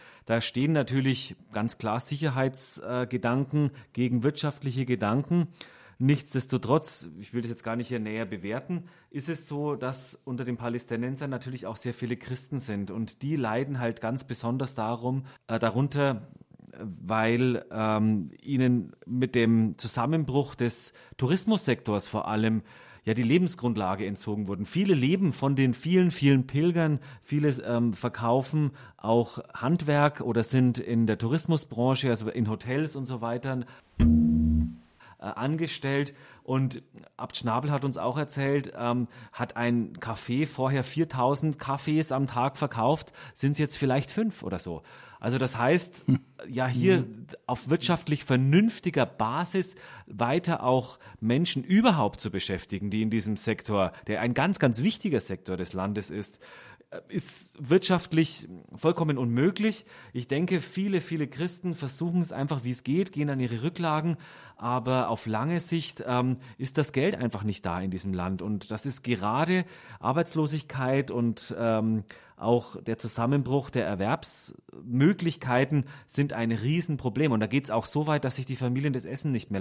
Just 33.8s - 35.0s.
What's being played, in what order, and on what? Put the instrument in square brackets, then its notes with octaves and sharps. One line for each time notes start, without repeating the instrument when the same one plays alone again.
[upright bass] D#2 E3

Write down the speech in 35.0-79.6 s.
äh, angestellt. Und Abt Schnabel hat uns auch erzählt, ähm, hat ein Café vorher 4000 Kaffees am Tag verkauft, sind es jetzt vielleicht fünf oder so. Also das heißt, ja hier mhm. auf wirtschaftlich vernünftiger Basis weiter auch Menschen überhaupt zu beschäftigen, die in diesem Sektor, der ein ganz, ganz wichtiger Sektor des Landes ist, ist wirtschaftlich vollkommen unmöglich. Ich denke, viele, viele Christen versuchen es einfach, wie es geht, gehen an ihre Rücklagen, aber auf lange Sicht ähm, ist das Geld einfach nicht da in diesem Land. Und das ist gerade Arbeitslosigkeit und ähm, auch der Zusammenbruch der Erwerbsmöglichkeiten sind ein Riesenproblem. Und da geht es auch so weit, dass sich die Familien das Essen nicht mehr